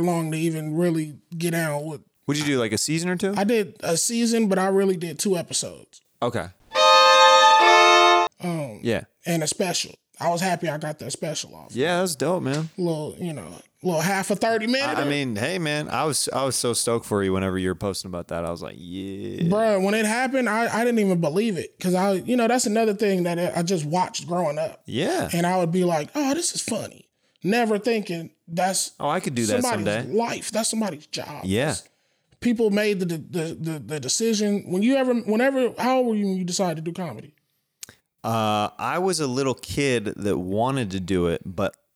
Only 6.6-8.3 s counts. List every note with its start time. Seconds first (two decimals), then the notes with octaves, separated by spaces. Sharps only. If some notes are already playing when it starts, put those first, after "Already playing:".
6.76 C5 D#5 A5
7.61 F4 A4 D#5